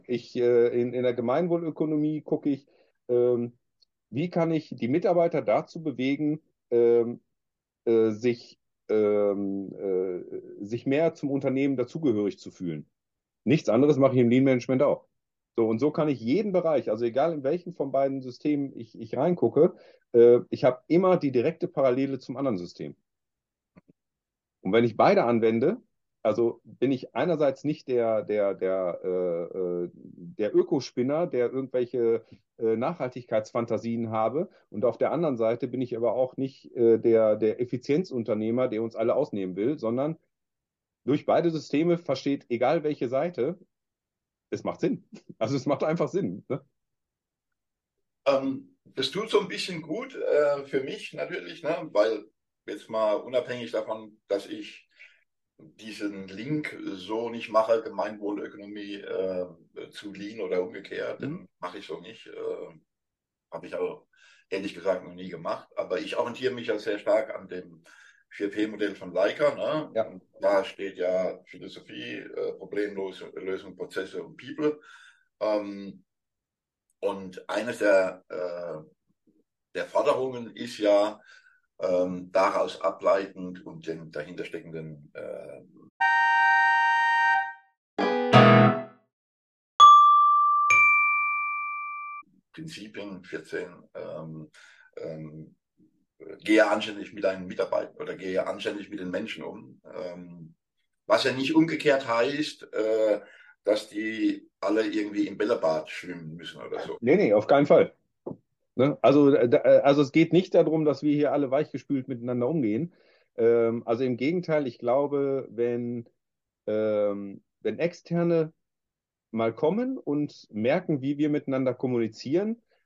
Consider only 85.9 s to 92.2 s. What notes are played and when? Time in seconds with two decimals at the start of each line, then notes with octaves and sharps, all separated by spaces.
86.01 G5 A#5
87.98 B3 G4 G#4
88.33 B2 G#3 A#3 D#4 F#4 E5
89.80 D6
90.70 D7